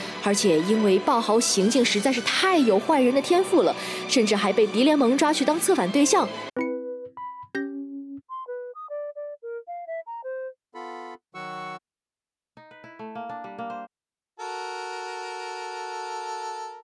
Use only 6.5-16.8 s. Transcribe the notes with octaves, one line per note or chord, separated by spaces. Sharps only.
C4 E4 B4 C#7
B5
C#4 G4 G6 A#6
C6
B4
D#6
D5
D5
A#4
F5
E5
A#5
C5
B3 F4 A4 B5
D#3 F#3 F#4 F#5 C#6 E6
D#4
B4
E4
A3
A#3
D4
G3
A#3
C5
F#4 A4 A#4